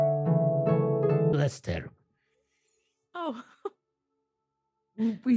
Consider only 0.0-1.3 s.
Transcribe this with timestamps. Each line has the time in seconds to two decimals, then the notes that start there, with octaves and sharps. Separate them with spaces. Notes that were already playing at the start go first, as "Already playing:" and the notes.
Already playing: D3 C#5 E5 F#5
0.25 C#3 E3 A3
0.66 C#3 E3 A3 A4 C#5
1.03 G#4
1.09 D3 G#3 A4